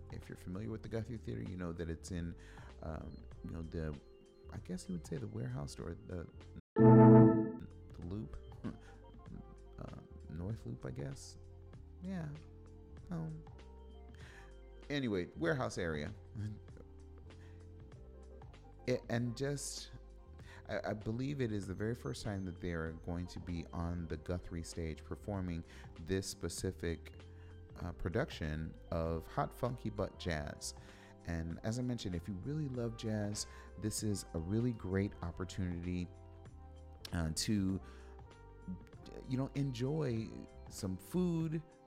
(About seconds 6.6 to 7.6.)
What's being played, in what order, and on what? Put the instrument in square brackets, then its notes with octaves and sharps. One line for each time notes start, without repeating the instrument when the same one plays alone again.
[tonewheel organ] B2 A3 E4 A4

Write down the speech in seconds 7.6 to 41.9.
the loop uh, north loop i guess. Yeah. Um anyway warehouse area. It, and just I, I, believe it is the very first time that they are going to be on the Guthrie stage performing this specific uh, production of Hot Funky Butt Jazz. And as I mentioned, if you really love jazz, this is a really great opportunity uh, to, you know, enjoy some food.